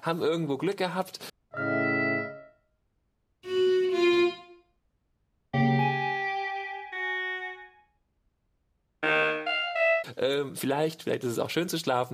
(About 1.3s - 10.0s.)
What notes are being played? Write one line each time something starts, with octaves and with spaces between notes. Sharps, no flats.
A2 C#3 D#5 E5 F6
F#4
F4
C#3 F#3 A#3 G4
G#5
F#4
D#3
F5
E5